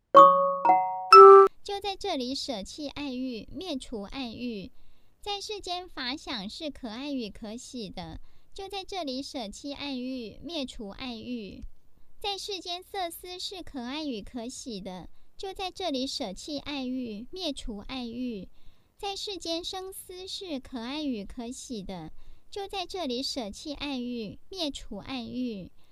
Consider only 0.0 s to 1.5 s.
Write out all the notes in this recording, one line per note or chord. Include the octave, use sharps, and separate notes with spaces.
C#5 C#6 D#6
F#5 A#5
G4 E6